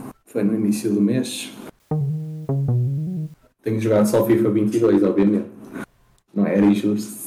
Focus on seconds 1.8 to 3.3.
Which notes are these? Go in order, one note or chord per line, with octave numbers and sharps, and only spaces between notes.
D#3
C#3
D#3
C#3
B2
C#3
D#3
F#3
D#3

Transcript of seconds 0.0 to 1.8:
foi no início do mês,